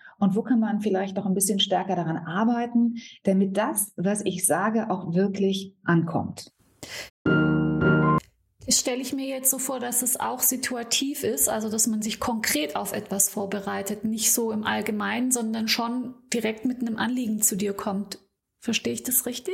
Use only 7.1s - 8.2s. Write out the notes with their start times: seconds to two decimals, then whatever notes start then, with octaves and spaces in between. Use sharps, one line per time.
7.25 D#2 D#3 F#3 F6
7.80 D#2 D#3 F#3 F6
8.02 C6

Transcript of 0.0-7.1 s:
Und wo kann man vielleicht noch ein bisschen stärker daran arbeiten, damit das, was ich sage, auch wirklich ankommt?